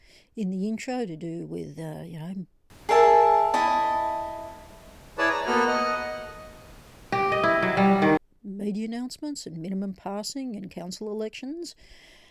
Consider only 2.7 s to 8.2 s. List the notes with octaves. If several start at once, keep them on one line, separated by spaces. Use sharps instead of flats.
G#4 A#4 E5 A5
E4 D#5 A5
E4 G#4 B4 C#5 D5 A5
A#5
A#3 B3 F#4 A4 B4 F6
D#5 F#5
G4
D#5
E4
F#3
G3
D#3